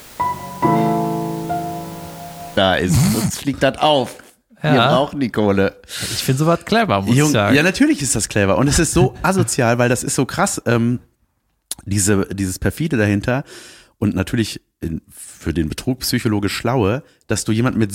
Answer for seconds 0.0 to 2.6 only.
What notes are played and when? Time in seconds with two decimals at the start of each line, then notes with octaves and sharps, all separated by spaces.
0.20 B5
0.62 C#3 E3 A3 B5
1.49 F5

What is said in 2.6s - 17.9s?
da ist. Sonst fliegt das auf. Wir Ja. brauchen die Kohle. Ich finde sowas clever, muss ich Jung, sagen. ja, natürlich ist das clever. Und es ist so asozial, weil das ist so krass, ähm, diese, dieses perfide dahinter und natürlich in, für den Betrug psychologisch schlaue, dass du jemand mit